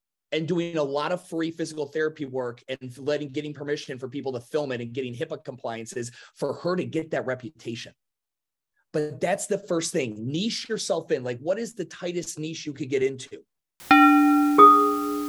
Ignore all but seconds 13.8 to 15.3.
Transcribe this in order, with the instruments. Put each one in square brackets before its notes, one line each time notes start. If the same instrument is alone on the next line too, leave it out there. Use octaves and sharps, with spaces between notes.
[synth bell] D4
[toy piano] G#4 D#6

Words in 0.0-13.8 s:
and doing a lot of free physical therapy work and letting getting permission for people to film it and getting HIPAA compliances for her to get that reputation. But that's the first thing. Niche yourself in. Like, what is the tightest niche you could get into?